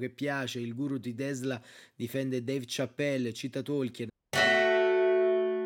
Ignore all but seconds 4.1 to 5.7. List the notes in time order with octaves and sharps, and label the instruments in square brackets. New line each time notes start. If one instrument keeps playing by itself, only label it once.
[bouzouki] A3 F#4 E5